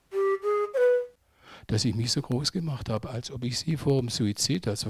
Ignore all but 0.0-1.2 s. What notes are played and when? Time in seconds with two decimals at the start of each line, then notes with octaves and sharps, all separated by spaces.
0.13 G4
0.43 G#4
0.74 C#5
0.77 B4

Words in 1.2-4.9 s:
dass ich mich so groß gemacht habe, als ob ich sie vor dem Suizid, also